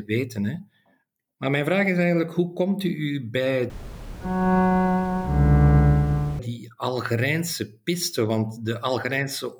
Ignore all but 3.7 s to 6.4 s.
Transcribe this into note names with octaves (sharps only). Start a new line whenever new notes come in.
F#3
C#2 D3